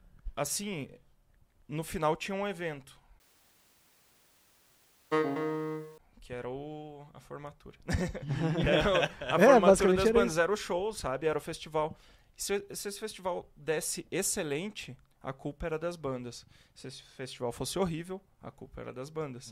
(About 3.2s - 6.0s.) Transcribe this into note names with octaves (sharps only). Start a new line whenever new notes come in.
D#3
C#3
D#3